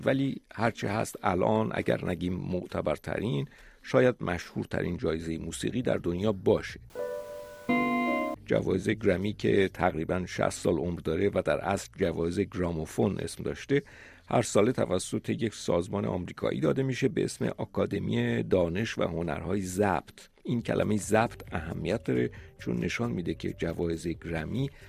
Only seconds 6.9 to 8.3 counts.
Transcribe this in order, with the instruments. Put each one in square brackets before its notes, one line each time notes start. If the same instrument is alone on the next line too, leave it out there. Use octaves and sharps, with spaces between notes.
[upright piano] B4 D5
[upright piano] D3 [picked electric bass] B3 [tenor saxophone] F4
[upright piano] C#4 D#4 C#5